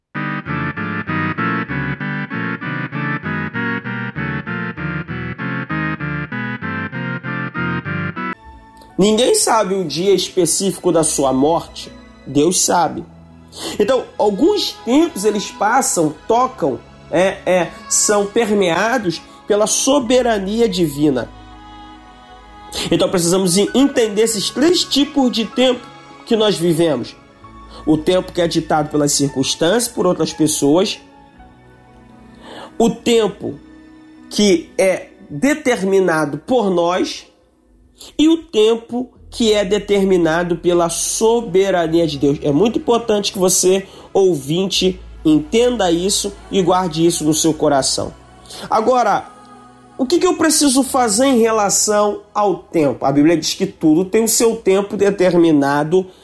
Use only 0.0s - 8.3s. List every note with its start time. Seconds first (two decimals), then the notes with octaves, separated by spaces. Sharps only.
0.15 D3 G3 B3 D#4
0.46 F2 C#3 E3 A3 D4
0.77 G#2 F3 A3 D4
1.07 G2 D#3 F#3 B3 D#4
1.38 A#2 F3 A3 C#4 E4
1.69 D2 C#3 F#3 B3
2.00 D3 G3 B3
2.30 A#2 F3 A3 C#4
2.61 C3 D#3 F#3 B3 D4
2.92 C#3 E3 A3 D4
3.23 F#2 D#3 G#3 B3
3.54 A#2 F#3 A#3 C#4
3.85 B2 G3 A#3
4.15 D#2 C#3 F#3 A3
4.46 A#2 F3 A3
4.77 D#2 D3 F3
5.08 E2 B2 F#3
5.38 C3 F3 A3 C#4
5.70 D#2 D#3 G#3 C4 D#4
6.00 D2 D3 F3
6.32 B2 G#3 B3
6.62 G2 E3 A3 C4
6.92 C3 F3 A#3
7.24 C3 F3 A3 D4
7.54 F2 C3 F3 A#3 D#4
7.85 G2 D3 F3
8.16 F#3 B3 E4